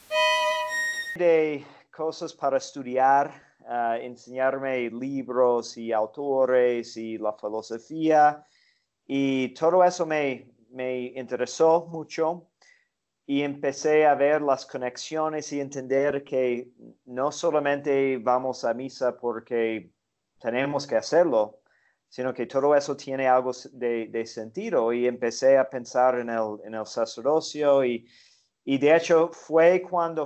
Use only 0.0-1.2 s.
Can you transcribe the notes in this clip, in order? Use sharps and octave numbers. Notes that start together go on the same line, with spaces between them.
D#5 B5
A#6